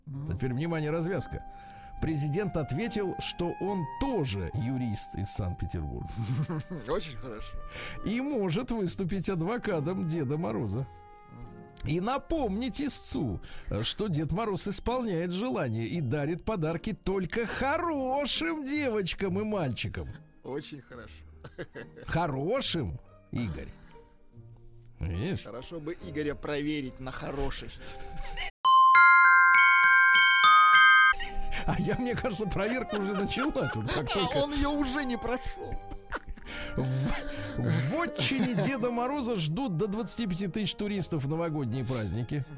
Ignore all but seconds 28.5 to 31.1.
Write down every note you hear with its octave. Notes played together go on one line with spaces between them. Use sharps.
C6
F6 G#6 C7
G6
C#7 G7
G6
C#7 G7
D#6
G6 C7 G7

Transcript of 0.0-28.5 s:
Теперь, внимание, развязка. Президент ответил, что он тоже юрист из Санкт-Петербурга Очень хорошо. и может выступить адвокатом Деда Мороза. И напомнить истцу, что Дед Мороз исполняет желание и дарит подарки только хорошим девочкам и мальчикам. Очень хорошо. Хорошим, Игорь. Видишь? Хорошо бы Игоря проверить на хорошесть.